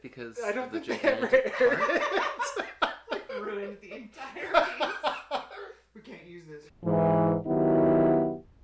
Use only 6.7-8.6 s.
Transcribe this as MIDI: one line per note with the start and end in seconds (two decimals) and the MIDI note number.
6.84 7.35 44
6.84 7.35 52
7.46 8.36 51
7.46 8.36 54
7.46 8.36 59
7.46 8.36 64
7.46 8.36 67